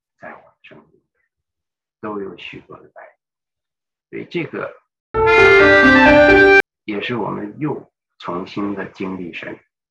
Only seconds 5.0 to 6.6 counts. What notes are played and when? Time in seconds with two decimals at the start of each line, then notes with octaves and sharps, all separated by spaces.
5.14 A4
5.26 F4
5.38 G4
5.59 D4 G4
5.83 C4 G4
5.95 A5
6.06 D4 G5
6.28 G4 G5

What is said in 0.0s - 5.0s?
在我的生命里，都有许多的爱，所以这个